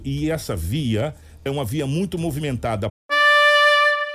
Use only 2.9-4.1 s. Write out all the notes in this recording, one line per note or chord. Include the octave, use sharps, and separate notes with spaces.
D5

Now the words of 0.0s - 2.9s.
E essa via é uma via muito movimentada.